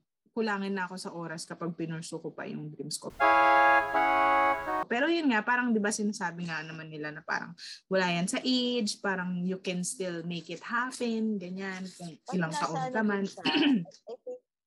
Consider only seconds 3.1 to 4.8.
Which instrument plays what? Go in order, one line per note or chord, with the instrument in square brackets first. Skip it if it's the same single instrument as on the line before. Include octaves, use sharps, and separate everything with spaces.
[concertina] E4 G#4 C#5 F5 G#5
C#4 E4 G#4 C#5 F#5
D#4 F#4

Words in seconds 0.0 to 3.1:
kulangin na ako sa oras kapag pinursu ko pa yung dreams ko.